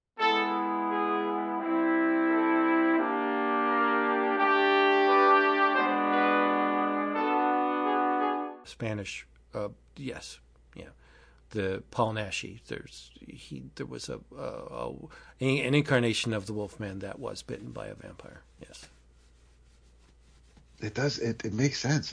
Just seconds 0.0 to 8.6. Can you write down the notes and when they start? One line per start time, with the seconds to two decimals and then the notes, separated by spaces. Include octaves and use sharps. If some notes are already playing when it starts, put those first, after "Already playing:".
0.19 G#3 B3 E4 A4
0.89 G#4
1.59 G3 C4 E4
2.28 A4
2.98 A#3 D4 G4
3.67 A#4
4.36 A3 D4 G4
5.06 B4
5.75 G#3 B3 D4 F#4 C5
6.11 B4
7.14 B3 D4 F#4 A4
7.83 G#4
8.19 G#4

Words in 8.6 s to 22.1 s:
Spanish, uh, yes, yeah. The Paul Naschy. There's he. There was a, a, a an incarnation of the Wolfman that was bitten by a vampire. Yes. It does. It, it makes sense.